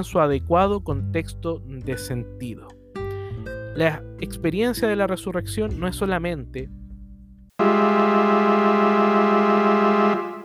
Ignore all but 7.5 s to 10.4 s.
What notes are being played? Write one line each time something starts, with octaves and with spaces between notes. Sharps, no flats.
G3 G#3 F4 E5